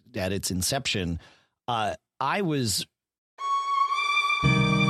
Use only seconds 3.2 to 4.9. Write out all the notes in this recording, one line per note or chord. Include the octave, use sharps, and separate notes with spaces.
C#6
D6
C#2 C3 D#3 G3 D6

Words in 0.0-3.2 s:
at its inception, uh, I was